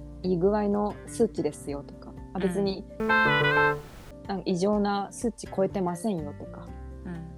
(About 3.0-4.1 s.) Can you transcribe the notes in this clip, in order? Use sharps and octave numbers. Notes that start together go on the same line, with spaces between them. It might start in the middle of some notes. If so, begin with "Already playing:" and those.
Already playing: A3
A4 C5
D3 B4
D3 B4
C5
A4